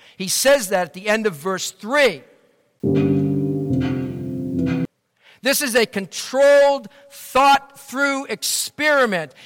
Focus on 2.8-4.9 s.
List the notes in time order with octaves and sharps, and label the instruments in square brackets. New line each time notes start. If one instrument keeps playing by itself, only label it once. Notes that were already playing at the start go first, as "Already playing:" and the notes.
[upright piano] G2 D3 G3 A#3 C#4
F2 C3 F3
F2 C3 E3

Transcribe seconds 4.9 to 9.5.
This is a controlled, thought through experiment.